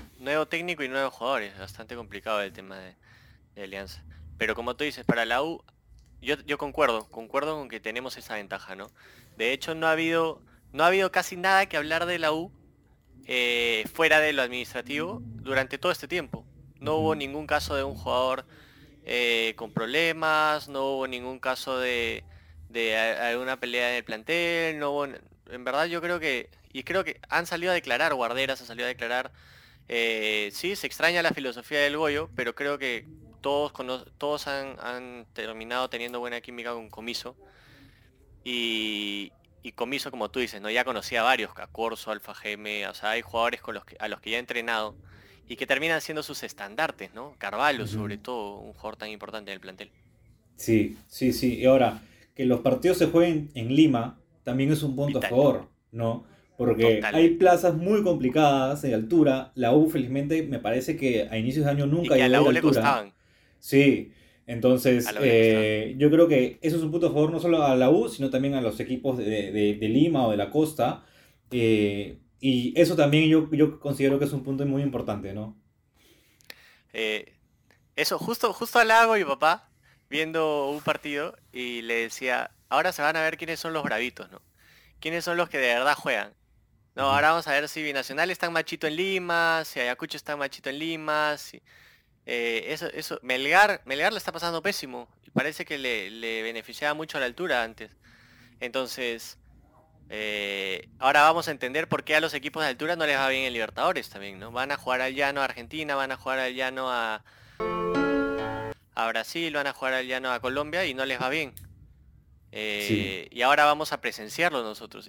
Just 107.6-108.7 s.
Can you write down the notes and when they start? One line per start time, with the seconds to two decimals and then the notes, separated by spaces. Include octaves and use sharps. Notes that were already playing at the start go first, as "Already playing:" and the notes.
Already playing: F3 A3
107.94 C#4
108.38 A2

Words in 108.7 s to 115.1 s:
Brasil, van a jugar al llano a Colombia y no les va bien. Eh, y ahora vamos a presenciarlo nosotros.